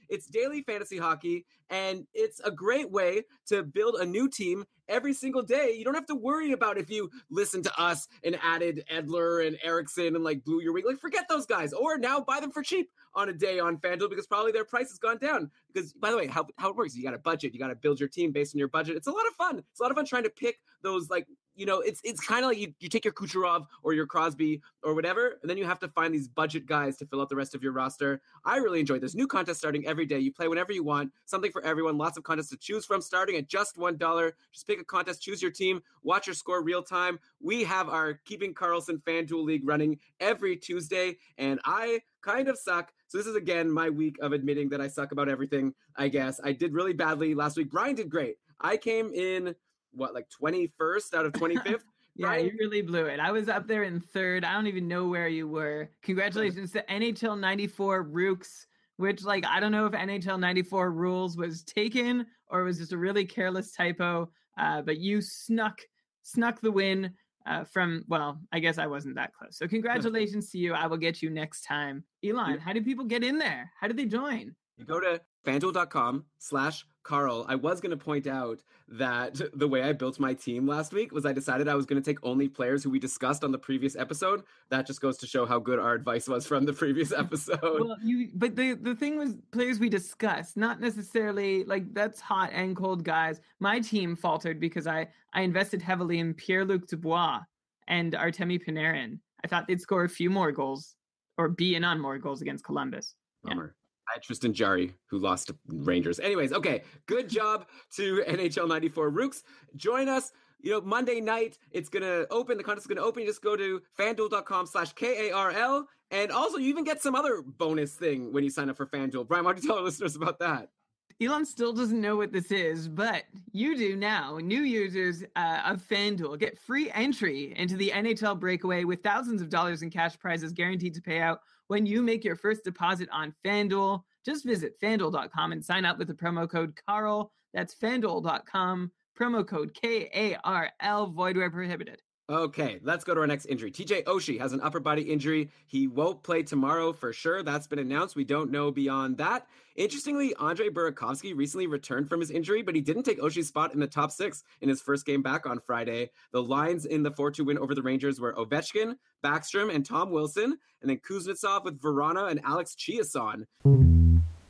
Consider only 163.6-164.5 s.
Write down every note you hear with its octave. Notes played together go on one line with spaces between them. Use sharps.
C#3
C3
E2